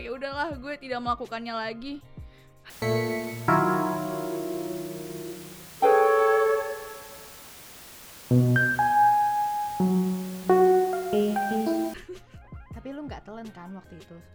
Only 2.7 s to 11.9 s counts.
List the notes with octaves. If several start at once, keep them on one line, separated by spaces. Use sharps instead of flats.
A#2 A3 B6 C#7
D#3 F#3 E4 F4 A#4 C#5
G#4 A4 B4 C#5 G5
B2
G6
G#5
F#3
F#4
F5
G#3
G5
A3
E4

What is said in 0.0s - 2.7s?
Ya udahlah, gue tidak melakukannya lagi.